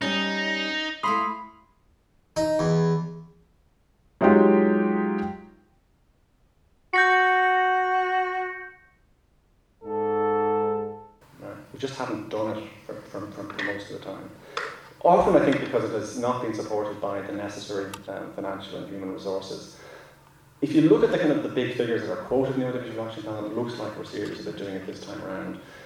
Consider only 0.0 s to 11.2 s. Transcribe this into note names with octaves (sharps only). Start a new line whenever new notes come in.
G3 C#4 D#4
A3 E4 F5 B5 C6 D#6
D#4
E2
F#3 G#3 D#4 F4 G4
F#4 G6 A#6 C#7
G#2 A4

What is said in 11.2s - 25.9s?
Right? We just haven't done it for, for, for, most of the time. Often, I think, because it has not been supported by the necessary um, financial and human resources. If you look at the kind of the big figures that are quoted in the audiovisual action plan, it looks like we're serious about doing it this time around.